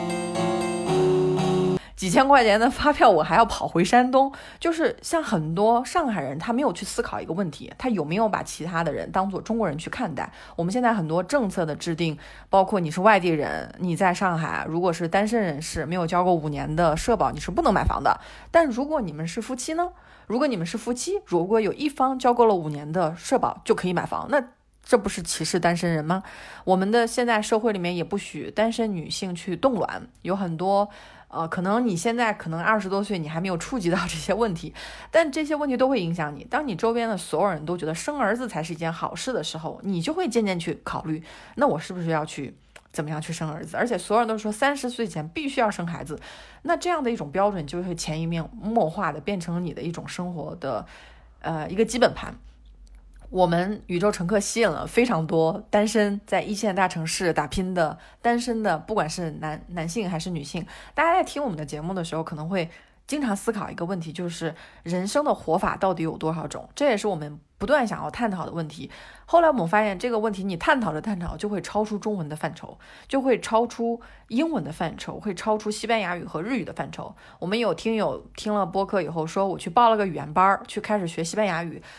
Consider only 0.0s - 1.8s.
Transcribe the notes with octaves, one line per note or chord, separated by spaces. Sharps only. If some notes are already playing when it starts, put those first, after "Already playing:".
Already playing: A2 F3
C5
A2 F3 C#5
C5
F#2 D#3 F#3
F#2 D#3 F#3